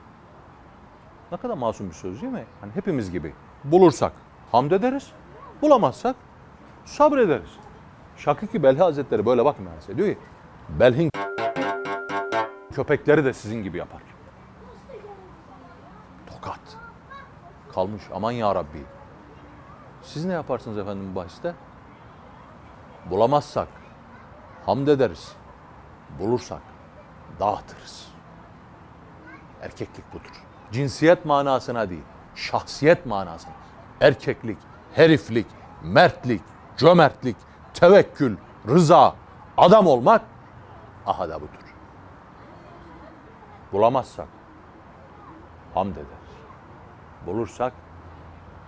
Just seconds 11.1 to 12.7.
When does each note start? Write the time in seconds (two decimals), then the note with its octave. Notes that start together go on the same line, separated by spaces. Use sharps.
11.14 G2
11.38 A2
11.56 F2
11.62 G2
11.85 G2
12.09 G2
12.32 A2